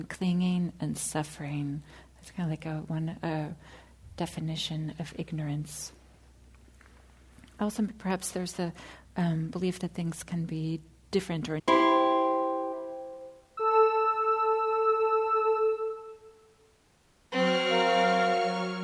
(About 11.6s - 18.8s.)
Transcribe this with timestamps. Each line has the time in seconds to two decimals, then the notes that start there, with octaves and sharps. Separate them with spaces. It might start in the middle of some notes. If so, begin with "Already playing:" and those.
11.68 E4 G4 C5 C6
13.57 A4 E6
17.32 F#3 C4 C#6 F6
17.71 A#4 F5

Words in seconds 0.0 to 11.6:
clinging and suffering. It's kind of like a one uh, definition of ignorance. Also, perhaps there's the um, belief that things can be different or